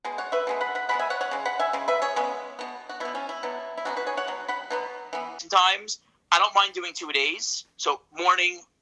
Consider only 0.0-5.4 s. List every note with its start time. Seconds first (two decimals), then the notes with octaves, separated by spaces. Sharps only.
0.05 B2 G#3
0.18 C#5 F#5
0.32 B4 E5
0.47 B2 G#3 B3
0.61 F#5 B5
0.75 F#5 B5
0.89 C#3 G#3 B3 F#5 B5
0.99 E5 G#5
1.10 C#5 F#5
1.21 C#5 F#5
1.31 C#3 G#3
1.45 F#5 B5
1.59 E5 G#5
1.73 C#3 G#3
1.88 B4 E5
2.02 G#4 C#5
2.16 C#3 G#3 B3
2.59 B2 B3
2.89 F#4
3.00 B2 B3 E4
3.15 C#4
3.29 E4
3.43 B2 F#3 B3
3.77 E4
3.85 B2 F#3 B3 C#4 F#4
3.96 F#4 B4
4.06 G#4 C#5
4.17 C#5 F#5
4.27 B2 F#3
4.48 F#5 B5
4.70 B2 F#3 B3
5.13 E3 B3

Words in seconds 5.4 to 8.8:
sometimes. I don't mind doing two days. So morning